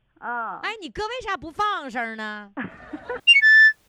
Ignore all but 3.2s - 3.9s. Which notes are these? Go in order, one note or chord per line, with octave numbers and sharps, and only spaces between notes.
F7
C#7
A6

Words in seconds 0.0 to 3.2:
啊，哎，你哥为啥不放声呢？